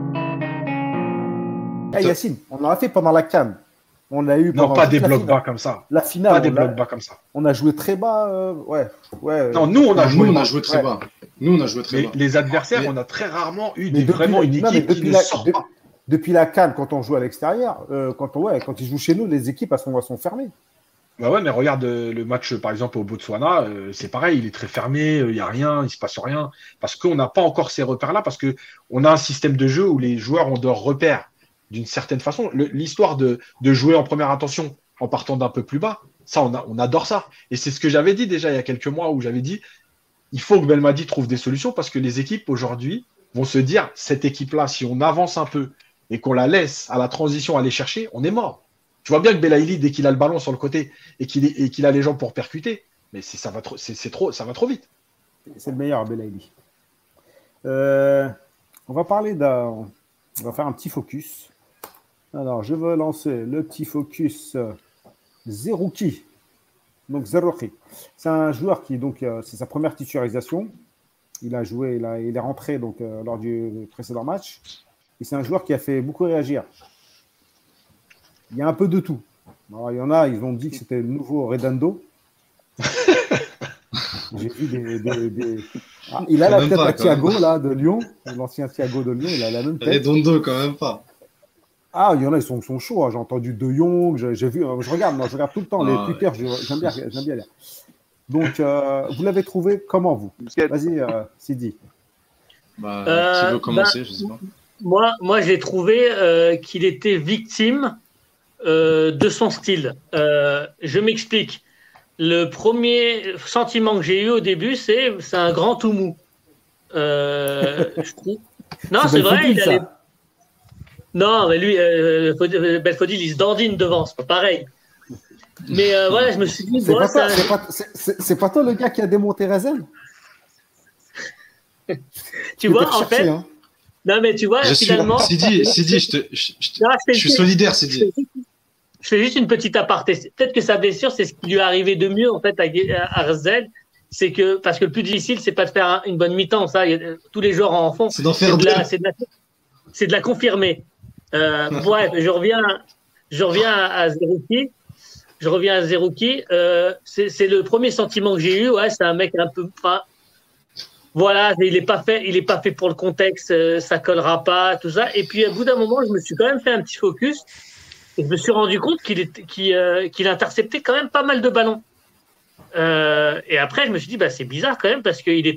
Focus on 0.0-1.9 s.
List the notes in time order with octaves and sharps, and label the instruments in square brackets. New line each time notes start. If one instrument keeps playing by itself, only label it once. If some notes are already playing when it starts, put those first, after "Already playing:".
Already playing: [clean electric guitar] D#2 C#3 E3
E4
D#4
C#4
B1 A#2 F3